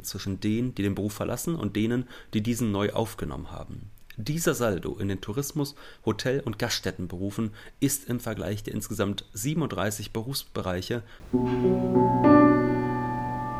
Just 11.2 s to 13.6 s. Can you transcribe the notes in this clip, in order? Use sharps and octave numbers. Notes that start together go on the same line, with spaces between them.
B2
F#3
B2
D4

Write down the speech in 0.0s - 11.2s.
zwischen denen, die den Beruf verlassen und denen, die diesen neu aufgenommen haben. Dieser Saldo in den Tourismus-, Hotel- und Gaststättenberufen ist im Vergleich der insgesamt 37 Berufsbereiche